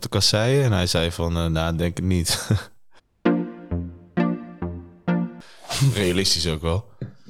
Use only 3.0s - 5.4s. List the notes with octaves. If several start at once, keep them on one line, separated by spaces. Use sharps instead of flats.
F3 A#3 D4
F2
F3 A#3 D4
F2
F3 A#3 D4